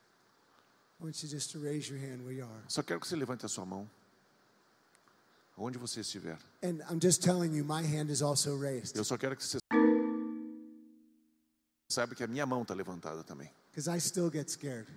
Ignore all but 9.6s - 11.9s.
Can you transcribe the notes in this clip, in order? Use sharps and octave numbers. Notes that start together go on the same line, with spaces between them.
A#3 C4 D#4 A#4 B4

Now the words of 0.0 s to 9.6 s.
I want you just to raise your hand where you are. só quero que você levante a sua mão, onde você estiver. And I'm just telling you, my hand is also raised Eu só quero que você